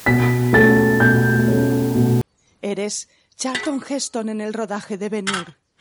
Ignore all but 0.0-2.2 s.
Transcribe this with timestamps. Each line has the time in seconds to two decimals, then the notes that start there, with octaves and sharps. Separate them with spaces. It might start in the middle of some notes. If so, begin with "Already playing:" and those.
0.06 B2 B6
0.53 A3 C#4 A6
1.00 B2 G6
1.48 A3 C#4
1.95 B2